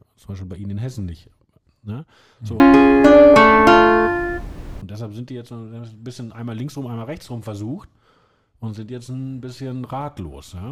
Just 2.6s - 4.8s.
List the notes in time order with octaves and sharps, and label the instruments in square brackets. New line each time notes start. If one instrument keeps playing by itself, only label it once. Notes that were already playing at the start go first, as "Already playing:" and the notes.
Already playing: [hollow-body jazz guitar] C#4 [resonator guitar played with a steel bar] F4
[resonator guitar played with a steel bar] G#4
D4
A3
F4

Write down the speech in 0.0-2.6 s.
Zum Beispiel bei Ihnen in Hessen nicht. Ne? So, mhm.